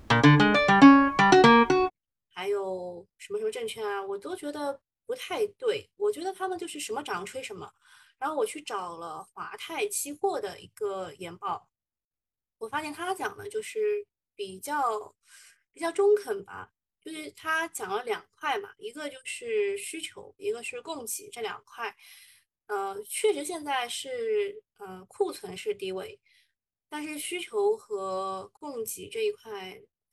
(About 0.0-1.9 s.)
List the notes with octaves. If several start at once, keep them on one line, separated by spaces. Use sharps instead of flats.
A#2
D3
G#3
D5
G3
C#4
G3
F#4
A#3
F#4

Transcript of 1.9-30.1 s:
还有什么什么证券啊，我都觉得不太对，我觉得他们就是什么涨吹什么。然后我去找了华泰期货的一个研报。我发现他讲的就是比较比较中肯吧，就是他讲了两块嘛，一个就是需求，一个是供给这两块。呃，确实现在是呃库存是低位，但是需求和供给这一块